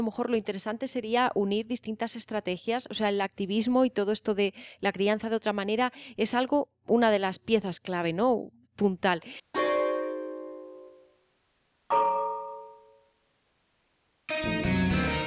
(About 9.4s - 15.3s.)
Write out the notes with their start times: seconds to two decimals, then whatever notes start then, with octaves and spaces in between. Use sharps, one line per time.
9.54 D#4 F#4 G#4 C5 D5
11.90 A4 C#5 A#5 D6
14.30 D#4 D#5
14.44 A1 F3 A3
14.65 C2 F#2 C3 F#3
14.91 D2 D3 D#3 B3 C4
15.07 D#4 A#4